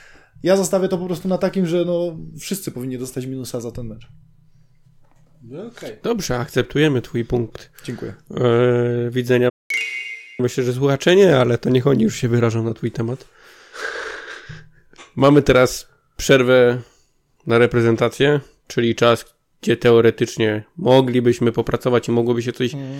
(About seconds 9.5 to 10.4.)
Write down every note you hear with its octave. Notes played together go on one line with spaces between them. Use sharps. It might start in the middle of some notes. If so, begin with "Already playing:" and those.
C7 C#7 D#7 F7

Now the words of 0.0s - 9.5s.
ja zostawię to po prostu na takim, że no wszyscy powinni dostać minusa za ten mecz. No okej. Dobrze, akceptujemy twój punkt Dziękuję. e, widzenia.